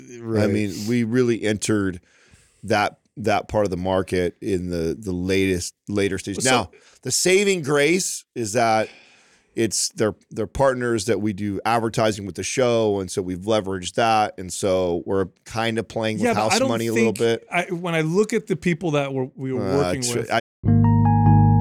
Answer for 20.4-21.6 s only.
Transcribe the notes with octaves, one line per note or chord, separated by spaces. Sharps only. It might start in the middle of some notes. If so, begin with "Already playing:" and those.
G#1 G#2 D#3 A#3
A#5
G#5
G#1 G#2 D#3 A#3 G#5